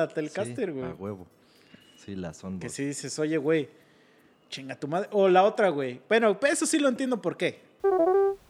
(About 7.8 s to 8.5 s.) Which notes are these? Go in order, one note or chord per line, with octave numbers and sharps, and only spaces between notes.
G4
F#4
E4
F#4
G4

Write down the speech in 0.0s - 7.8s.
la Telecaster, Sí, güey. A huevo. Sí, la son. Que si dices, oye, güey, chinga tu madre. O la otra, güey. Bueno, eso sí lo entiendo por qué.